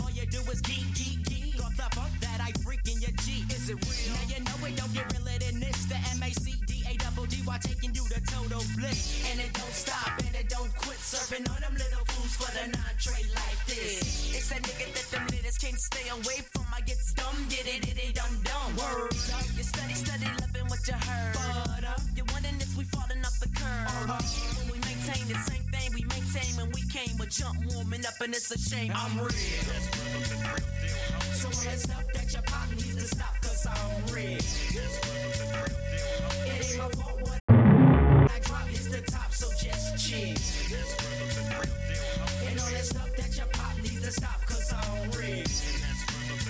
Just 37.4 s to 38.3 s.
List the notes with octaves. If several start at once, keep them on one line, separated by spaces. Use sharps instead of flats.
G#2 B2 A#3
A#2 D3 F#3 G#3
C#3 E3 C4
C#2
D2 A2 C#3